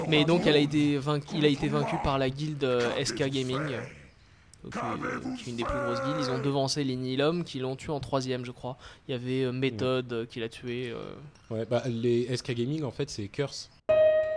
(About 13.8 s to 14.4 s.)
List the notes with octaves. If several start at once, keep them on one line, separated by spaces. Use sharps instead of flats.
D#5